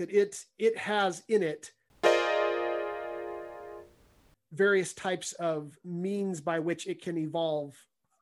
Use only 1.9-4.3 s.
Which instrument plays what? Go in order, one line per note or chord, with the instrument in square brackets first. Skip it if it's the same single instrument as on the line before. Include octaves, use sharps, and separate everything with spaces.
[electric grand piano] F4 G#4 A#4 C5 D5 D#5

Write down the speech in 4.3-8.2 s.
various types of means by which it can evolve